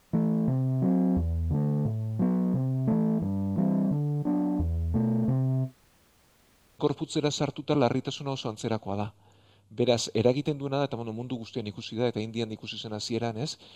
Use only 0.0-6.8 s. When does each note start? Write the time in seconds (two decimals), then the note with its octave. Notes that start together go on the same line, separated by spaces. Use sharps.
0.13 E3 A3
0.48 C3
0.82 F#3 C4
1.16 E2
1.50 D3 A3
1.85 A2
2.19 F#3 B3
2.54 C3
2.87 E3 A3
3.22 G2
3.57 E3 G3 C4
3.91 D3
4.25 F#3 B3 D4
4.59 E2
4.94 B2 A3
5.28 C3